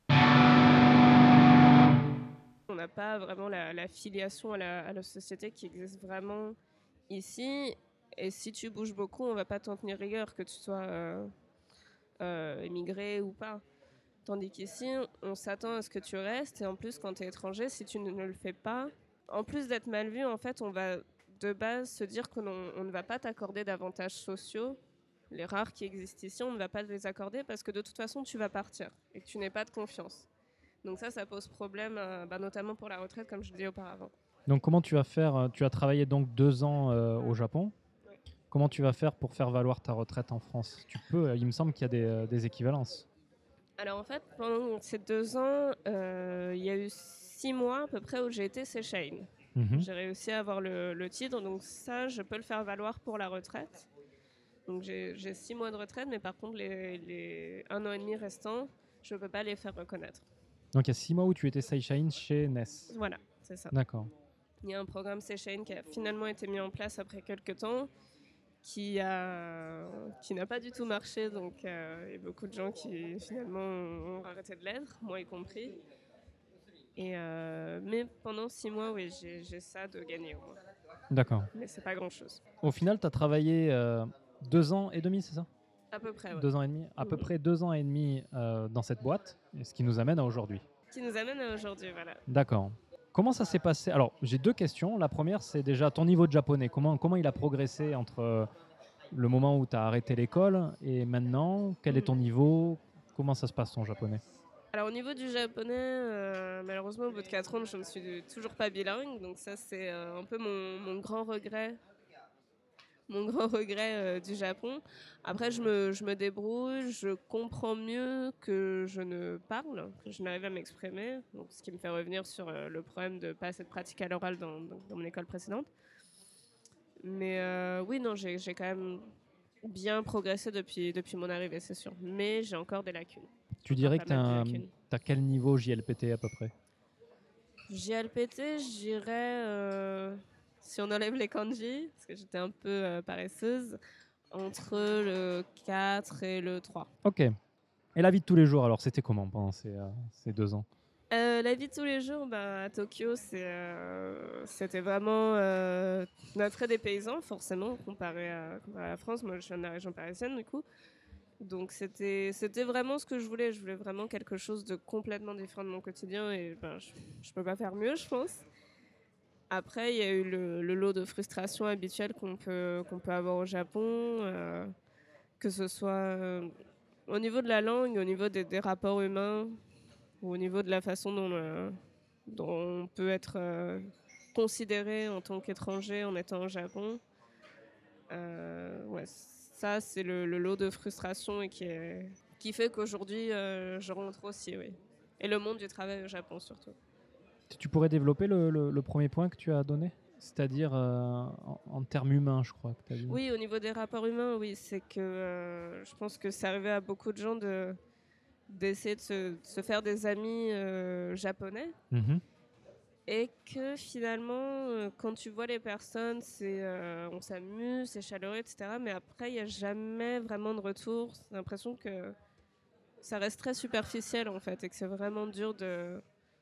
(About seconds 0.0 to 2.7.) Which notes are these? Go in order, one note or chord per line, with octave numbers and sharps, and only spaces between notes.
B2 D3